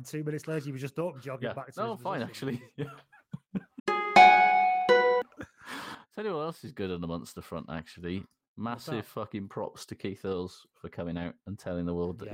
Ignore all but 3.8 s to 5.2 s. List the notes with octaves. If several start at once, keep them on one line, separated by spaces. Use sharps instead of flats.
G#4
F#5 G#5
B4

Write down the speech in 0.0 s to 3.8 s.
And two minutes later, he was just up jogging Yeah. back to No, fine, position. actually.